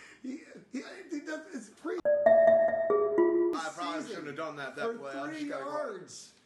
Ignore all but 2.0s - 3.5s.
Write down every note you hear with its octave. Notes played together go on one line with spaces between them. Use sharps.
D5
E5
E5
E5
G#4
F4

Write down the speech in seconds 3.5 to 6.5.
I probably shouldn't have done that that for way. Three gotta go. yards.